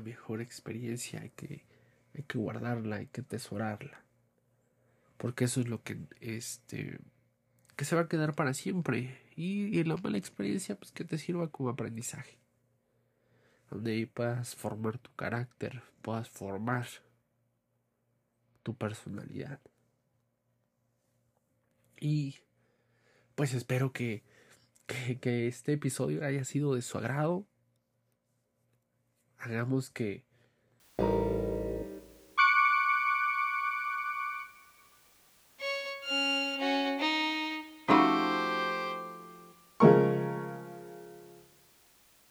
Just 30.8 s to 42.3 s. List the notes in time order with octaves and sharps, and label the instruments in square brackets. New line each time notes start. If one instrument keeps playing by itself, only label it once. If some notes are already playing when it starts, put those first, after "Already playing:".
[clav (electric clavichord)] A1 A#5 [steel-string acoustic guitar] G3 D#4 A#4
[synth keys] C#6 D6 F#6 C#7 D7
[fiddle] C#5 C#6
C#4 F6
C#4 F#4
D#4
[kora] F3 A3 F#4 [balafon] C#4 D#4 B5 [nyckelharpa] G4 C5
[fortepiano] C#3 F3 G#3 A#4 C#6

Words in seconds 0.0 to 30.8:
mejor experiencia. Hay que, hay que guardarla, hay que atesorarla. Porque eso es lo que este que se va a quedar para siempre. Y, la mala experiencia, pues que te sirva como aprendizaje. Donde ahí puedas formar tu carácter, puedas formar tu personalidad. Y pues espero que, que, que este episodio haya sido de su agrado. Hagamos que